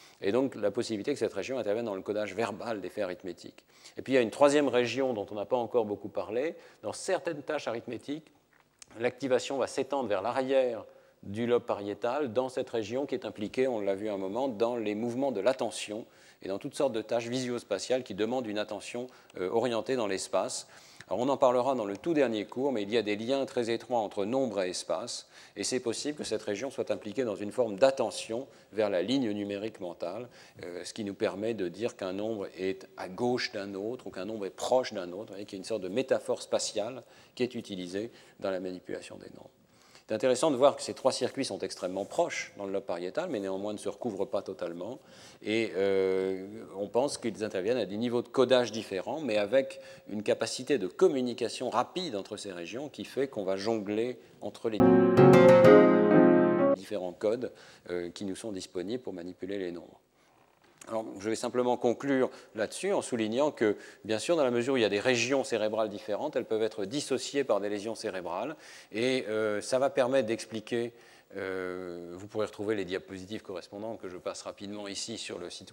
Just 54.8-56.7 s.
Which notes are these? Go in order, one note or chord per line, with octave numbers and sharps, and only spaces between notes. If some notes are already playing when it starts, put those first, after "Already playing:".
Already playing: A#2 F#3 C4
A#2 C#3 F#3 C4
F3
F#3
F3 G#3 C4 D#4
F3 C4 D#4
C#4